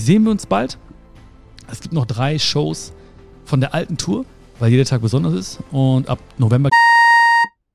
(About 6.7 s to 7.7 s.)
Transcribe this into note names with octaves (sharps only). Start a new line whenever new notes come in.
A#5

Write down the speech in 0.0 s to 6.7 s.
sehen wir uns bald. Es gibt noch drei Shows von der alten Tour, weil jeder Tag besonders ist. Und ab November